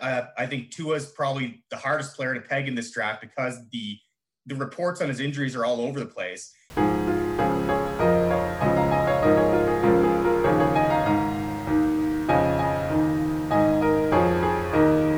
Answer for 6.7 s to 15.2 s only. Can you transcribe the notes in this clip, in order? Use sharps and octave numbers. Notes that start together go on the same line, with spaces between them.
G#2 F3 G#4
F4
C#2 C#3 F3 G#4
G#4 C#5
F2 F3 A#4 D#5
C#5 F5
C#2 C#3 F3 D#5 G#5
F5 A#5
D#5 G#5
C#5 F5
G#2 F3 A#4 D#5
G#4 C#5
F4 A#4
G#4
C#2 C#3 F3 F4 A#4
G#4
F4 A#4
D#2 C#3 F3 G#4 C#5
G#4 C#5
D#5 G#5
F5 A#5
G#2 D#3 F5 A#5
D#2 D#3
F2 C#3 F3 D#5 G#5
D#5 G#5
D#2 D#3
G#2 D#3 D#5 G#5
A#4 D#5
F2 F3 G#4 C#5
G#4
D#2 D#3 A#4 D#5